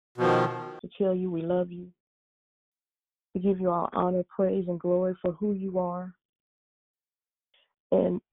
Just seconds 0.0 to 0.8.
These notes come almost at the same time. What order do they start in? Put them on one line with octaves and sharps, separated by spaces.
B2 F3 D#3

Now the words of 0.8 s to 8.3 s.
to tell you we love you, to give you all honor, praise, and glory for who you are, and